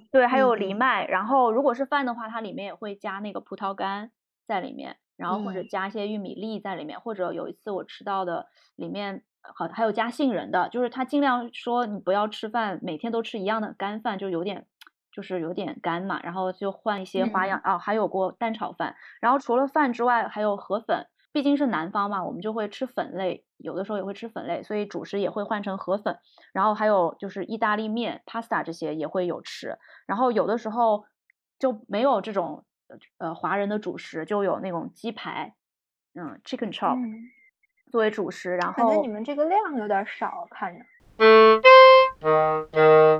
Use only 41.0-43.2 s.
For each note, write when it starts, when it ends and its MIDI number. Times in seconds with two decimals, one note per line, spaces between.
41.21 41.53 57
41.65 42.02 72
42.24 42.57 51
42.74 43.12 51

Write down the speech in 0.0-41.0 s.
对，还有藜麦。然后如果是饭的话，它里面也会加那个葡萄干在里面，然后或者加一些玉米粒在里面，或者有一次我吃到的里面。好，还有加杏仁的，就是他尽量说你不要吃饭，每天都吃一样的干饭，就有点，就是有点干嘛，然后就换一些花样啊。还有过蛋炒饭，然后除了饭之外，还有河粉，毕竟是南方嘛，我们就会吃粉类，有的时候也会吃粉类，所以主食也会换成河粉。然后还有就是意大利面、pasta 这些也会有吃。然后有的时候就没有这种呃华人的主食，就有那种鸡排，嗯，chicken chop。作为主食，然后感觉你们这个量有点少，看着。